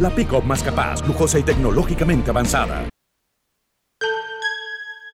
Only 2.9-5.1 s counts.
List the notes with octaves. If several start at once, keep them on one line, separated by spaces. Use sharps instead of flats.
A4 A5 G6
G#6